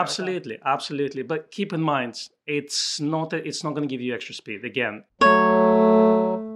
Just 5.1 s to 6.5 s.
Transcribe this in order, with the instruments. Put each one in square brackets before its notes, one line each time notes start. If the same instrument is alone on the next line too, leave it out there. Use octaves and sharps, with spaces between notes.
[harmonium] F#3 [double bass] A3 [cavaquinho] C#5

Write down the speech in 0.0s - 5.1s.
Absolutely, absolutely. But keep in mind, it's not it's not going to give you extra speed again.